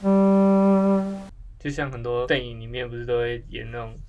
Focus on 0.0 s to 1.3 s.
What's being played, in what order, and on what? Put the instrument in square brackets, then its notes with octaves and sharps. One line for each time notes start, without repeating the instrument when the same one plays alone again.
[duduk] G3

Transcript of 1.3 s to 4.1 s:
就像很多电影里面不是都会演那种